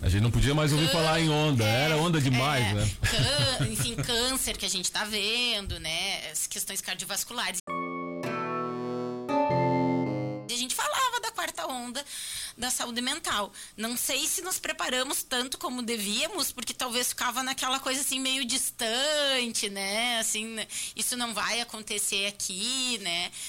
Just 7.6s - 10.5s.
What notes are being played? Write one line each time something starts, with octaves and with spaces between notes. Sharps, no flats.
F2 D5 C#6
B2 E3 A3
C#4 D4 G#4 D#5
F2 C3 C7
G#2